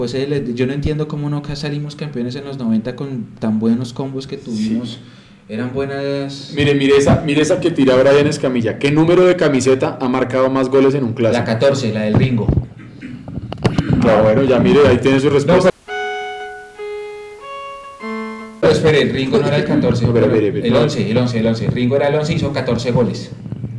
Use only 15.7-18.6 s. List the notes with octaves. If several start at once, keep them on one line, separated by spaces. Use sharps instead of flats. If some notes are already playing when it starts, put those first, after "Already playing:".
G#4 F#5
G#4
C#5
A3 C6